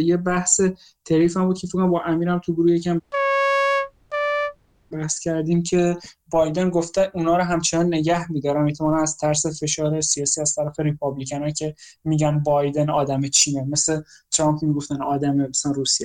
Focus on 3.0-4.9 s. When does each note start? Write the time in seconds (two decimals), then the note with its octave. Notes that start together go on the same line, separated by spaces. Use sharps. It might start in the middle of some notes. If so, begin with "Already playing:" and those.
3.14 C#5
4.12 D5